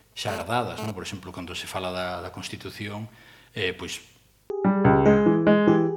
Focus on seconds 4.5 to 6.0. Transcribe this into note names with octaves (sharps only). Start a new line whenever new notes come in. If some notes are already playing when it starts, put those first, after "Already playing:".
Already playing: G4 G#4
G3
C#2
G#3 G#4
E3
G#3
E3 G4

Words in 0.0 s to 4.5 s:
xa dadas, non? por exemplo, cando se fala da, da Constitución, eh, pois